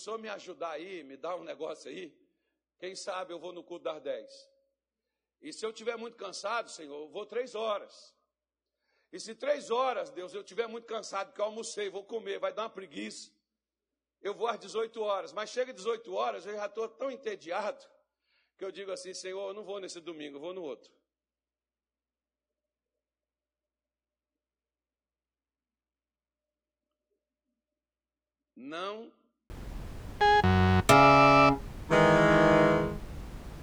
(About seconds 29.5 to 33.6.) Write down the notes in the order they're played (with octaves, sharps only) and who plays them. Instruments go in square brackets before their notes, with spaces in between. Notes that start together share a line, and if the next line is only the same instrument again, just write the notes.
[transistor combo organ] G#4
F#2
[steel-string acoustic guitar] C#3 [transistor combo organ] D5 E5
[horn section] D#3 E3 G#3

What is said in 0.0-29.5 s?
senhor me ajudar aí, me dar um negócio aí, quem sabe eu vou no culto das 10. E se eu estiver muito cansado, Senhor, eu vou três horas. E se três horas, Deus, eu estiver muito cansado, porque eu almocei, vou comer, vai dar uma preguiça. Eu vou às 18 horas, mas chega às 18 horas, eu já estou tão entediado, que eu digo assim, Senhor, eu não vou nesse domingo, eu vou no outro. Não